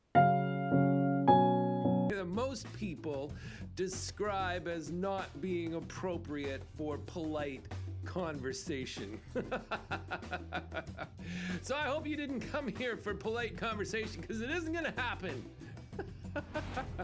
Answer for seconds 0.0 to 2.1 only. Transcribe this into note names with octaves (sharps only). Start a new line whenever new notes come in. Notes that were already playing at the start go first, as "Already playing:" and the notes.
C#3 F#3 C#4 F5
C#3 F#3 C#4
B2 F#3 C#4 G#5
B2 F#3 C#4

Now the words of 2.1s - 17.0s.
that most people describe as not being appropriate for polite conversation. so I hope you didn't come here for polite conversation because it isn't going to happen.